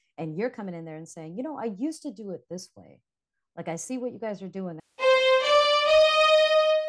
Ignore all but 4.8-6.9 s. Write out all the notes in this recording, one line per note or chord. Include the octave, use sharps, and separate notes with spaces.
C5
D5
D#5